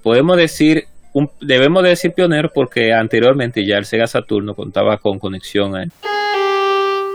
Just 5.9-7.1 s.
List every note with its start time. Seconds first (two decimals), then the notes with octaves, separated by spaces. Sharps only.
6.05 G#4
6.34 G4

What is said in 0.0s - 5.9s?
Podemos decir, un, debemos decir pionero porque anteriormente ya el Sega Saturno contaba con conexión